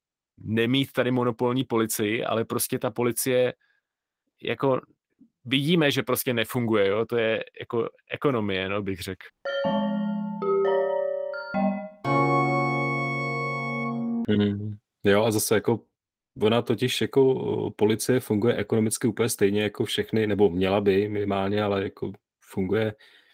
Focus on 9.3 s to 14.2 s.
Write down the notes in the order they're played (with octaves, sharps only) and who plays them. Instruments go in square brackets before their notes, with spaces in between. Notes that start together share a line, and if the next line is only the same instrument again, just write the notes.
[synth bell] C#5 F6 A#6 G7
F3 G#3 A5
G4
C#5 D5 A#5
F6
G3 D#5 G5
[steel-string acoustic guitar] C#3 [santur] F3 C#4 F#4 [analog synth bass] A#3 [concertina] C#6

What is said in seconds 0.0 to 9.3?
nemít tady monopolní policii, ale prostě ta policie jako vidíme, že prostě nefunguje, jo, to je jako ekonomie, no, bych řekl.